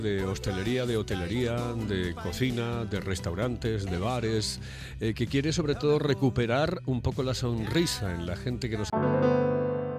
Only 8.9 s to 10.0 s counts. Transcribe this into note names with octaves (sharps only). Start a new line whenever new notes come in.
G1 G2 F#3 A3
B3
C4
B3